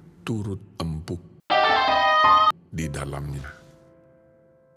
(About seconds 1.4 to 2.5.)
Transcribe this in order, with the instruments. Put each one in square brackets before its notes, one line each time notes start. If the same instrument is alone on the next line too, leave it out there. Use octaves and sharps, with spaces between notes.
[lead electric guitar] G4 [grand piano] D#5 F#5
[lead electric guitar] A4
[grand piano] E5 G5
[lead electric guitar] C5
[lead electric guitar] D#5 [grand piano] G5 B5
[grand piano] A5 C6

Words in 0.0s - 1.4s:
turut empuk